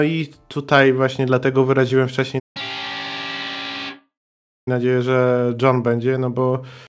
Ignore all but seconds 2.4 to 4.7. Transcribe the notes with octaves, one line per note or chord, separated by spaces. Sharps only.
C#4 G4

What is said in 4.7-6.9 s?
nadzieję, że John będzie, no bo